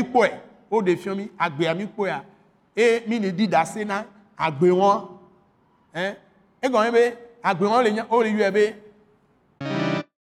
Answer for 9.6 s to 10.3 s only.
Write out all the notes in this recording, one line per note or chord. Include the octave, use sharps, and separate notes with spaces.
C#3 E3 G3 D4 D#4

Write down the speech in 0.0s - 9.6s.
po e o de fio mi agbe ami po ya e mi ni di dase na agbe won hein? E gon be agbe won le o le yu e be